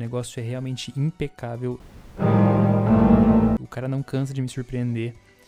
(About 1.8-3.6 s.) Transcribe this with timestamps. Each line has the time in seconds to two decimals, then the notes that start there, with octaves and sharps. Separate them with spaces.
2.19 A2 D#3 F3 G3 G#3
2.85 A1 G2 A#2 D#3 A3